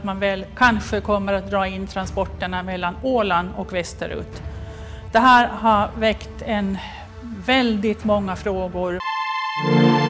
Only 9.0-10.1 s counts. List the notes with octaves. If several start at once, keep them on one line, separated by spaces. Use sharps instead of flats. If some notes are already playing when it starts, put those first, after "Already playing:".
Already playing: A5 C6
D3 F3 A#3